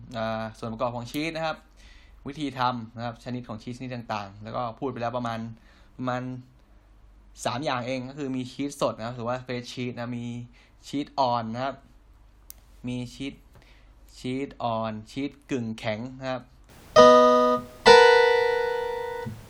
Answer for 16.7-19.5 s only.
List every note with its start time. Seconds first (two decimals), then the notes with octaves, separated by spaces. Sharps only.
16.96 B3 D#5
17.86 A#4 B4 F#5 A5 B5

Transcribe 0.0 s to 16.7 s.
อาส่วนประกอบของชีสนะครับวิธีทำนะครับ ชนิดของชีสนิดต่างๆ แล้วก็พูดไปแล้วประมาณประมาณสามอย่างเองก็คือมีชีสสดนะครับหรือว่าเฟรชชีสนะมีชีสอ่อนนะครับมีชีสชีสอ่อนชีสกึ่งแข็งนะครับ